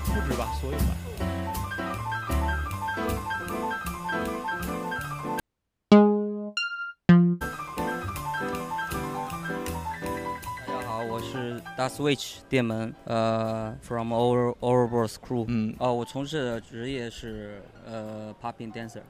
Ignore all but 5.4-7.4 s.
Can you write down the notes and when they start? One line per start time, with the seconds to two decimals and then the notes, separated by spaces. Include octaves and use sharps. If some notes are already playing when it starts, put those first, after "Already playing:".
5.92 G#3
6.57 F6
7.09 F3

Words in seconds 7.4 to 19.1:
大 Switch 电门，呃，from Over Overboard Crew。嗯，哦，我从事的职业是呃 popping dancer。